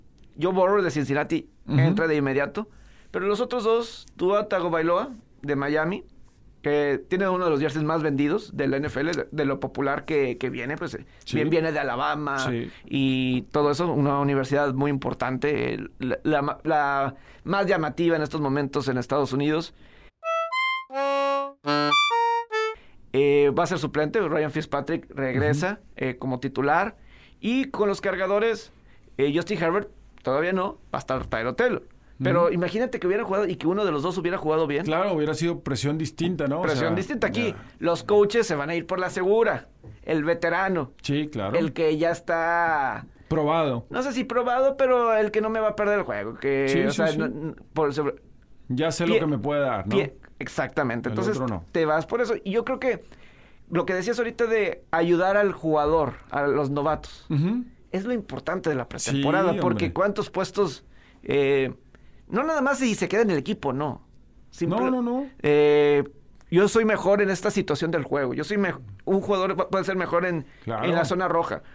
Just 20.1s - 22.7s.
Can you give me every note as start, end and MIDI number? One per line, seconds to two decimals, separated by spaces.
20.24 20.44 76
20.52 20.77 84
20.92 21.46 61
21.66 21.88 50
21.91 22.05 86
22.10 22.39 70
22.52 22.67 69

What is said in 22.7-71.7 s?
Eh, va a ser suplente, Ryan Fitzpatrick regresa eh, como titular. Y con los cargadores, eh, Justin Herbert todavía no, va a estar Tyro Taylor. Pero imagínate que hubiera jugado y que uno de los dos hubiera jugado bien. Claro, hubiera sido presión distinta, ¿no? O Presión sea, distinta aquí. ya. Los coaches se van a ir por la segura. El veterano. Sí, claro. El que ya está. Probado. No sé si probado, pero el que no me va a perder el juego. Que, Sí, o sí, sea, sí. no- por sobre- Ya sé lo que me puede dar, ¿no? pie- exactamente. El Entonces no. te vas por eso. Y yo creo que lo que decías ahorita de ayudar al jugador, a los novatos, es lo importante de la pretemporada. Porque hombre. cuántos puestos. eh, no nada más si se queda en el equipo, no. Simple- No, no, no. eh, yo soy mejor en esta situación del juego. Yo soy mejor. Un jugador pu- puede ser mejor en, Claro. en la zona roja.